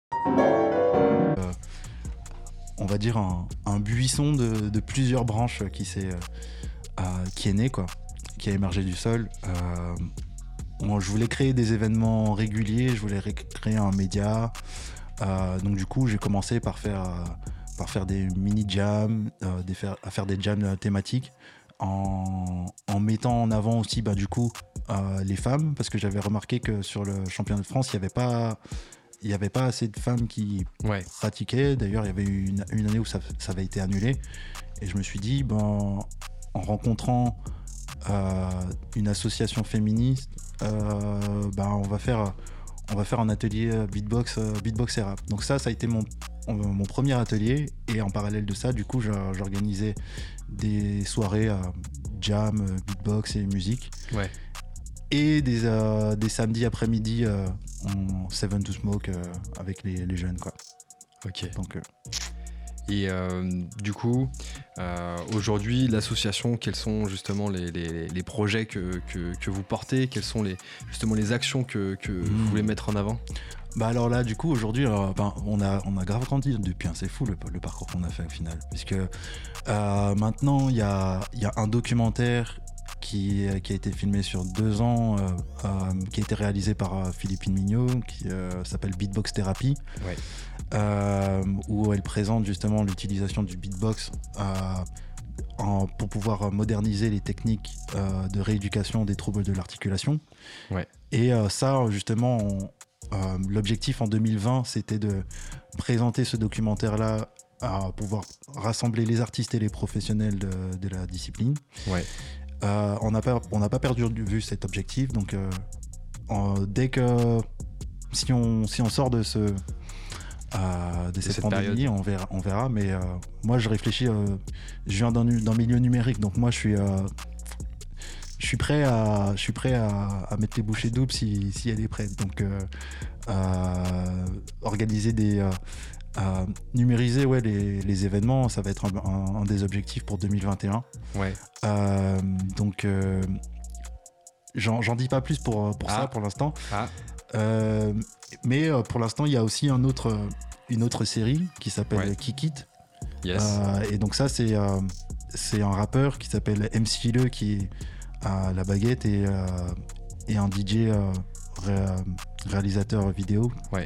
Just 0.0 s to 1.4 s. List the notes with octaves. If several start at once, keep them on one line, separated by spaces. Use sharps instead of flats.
A#5
D2 G2 C4
E4 A4 C#5 D5 F5 G5
B4 F5
G#1 D2 C#4 A#4 D5
D#3